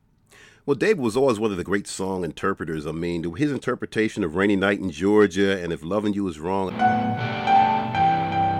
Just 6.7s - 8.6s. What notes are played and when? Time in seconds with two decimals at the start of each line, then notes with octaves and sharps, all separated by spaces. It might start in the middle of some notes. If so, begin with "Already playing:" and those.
Already playing: A2 F#3 B3
6.79 F#5
7.17 B2 A3 D4 G4
7.47 G5
7.55 A5
7.94 G2 E3 G3 G5
8.32 G5